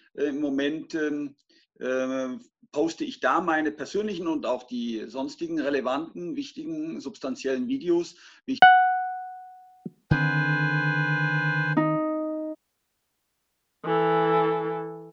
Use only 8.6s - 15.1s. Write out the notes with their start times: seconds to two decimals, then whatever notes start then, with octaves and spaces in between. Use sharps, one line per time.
8.62 F#5
10.11 D3 D#3 C4 B4 C5 G#5
11.77 D#4
13.85 E3 A4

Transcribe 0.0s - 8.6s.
Äh, Im Moment ähm, äh, poste ich da meine persönlichen und auch die sonstigen relevanten, wichtigen, substanziellen Videos, wie ich